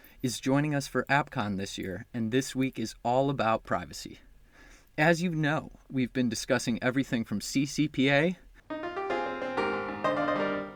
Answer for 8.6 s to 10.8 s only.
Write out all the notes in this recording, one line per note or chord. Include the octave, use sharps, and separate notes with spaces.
D#4
F4
G4
C4 F4 G#4
C4
C4
G#2 G4 A#4
G#2
G#2
D3 C5 D#5
D5 F5
D3
C5 D#5
G3 A#4 D5